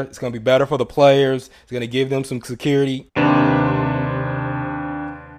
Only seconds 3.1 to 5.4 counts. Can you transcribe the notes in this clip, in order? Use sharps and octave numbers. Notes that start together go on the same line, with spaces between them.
D#2 C3 D4 B4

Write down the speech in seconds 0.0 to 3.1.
It's gonna be better for the players. It's gonna give them some security.